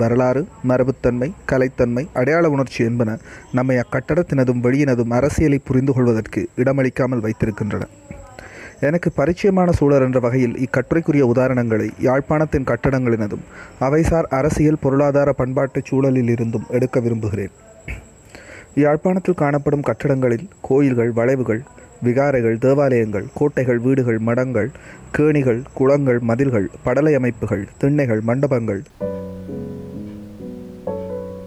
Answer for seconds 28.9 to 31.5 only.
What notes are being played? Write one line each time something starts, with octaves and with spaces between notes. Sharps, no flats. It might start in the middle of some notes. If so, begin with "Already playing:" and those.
F#2 B4 D5
C#3 G#3 B3
G#2
F#3 B3
F#2 A4 C#5
B4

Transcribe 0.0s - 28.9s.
வரலாறு மரபுத்தன்மை கலைத்தன்மை அடையாள உணர்ச்சி என்பன நம்மை அக்கட்டடத்தினதும் வெளியினதும் அரசியலை புரிந்து கொள்வதற்கு இடமளிக்காமல் வைத்திருக்கின்றன. எனக்கு பரிச்சயமான சூழல் என்ற வகையில் இக்கட்டுரைக்குரிய உதாரணங்களை யாழ்ப்பாணத்தின் கட்டடங்களினதும் அவைசார் அரசியல் பொருளாதார பண்பாட்டு சூழலில் இருந்தும் எடுக்க விரும்புகிறேன். யாழ்ப்பாணத்தில் காணப்படும் கட்டடங்களில் கோயில்கள் வளைவுகள் விகாரைகள் தேவாலயங்கள் கோட்டைகள் வீடுகள் மடங்கள் கேணிகள் குளங்கள் மதில்கள் படலை அமைப்புகள் திண்ணைகள் மண்டபங்கள்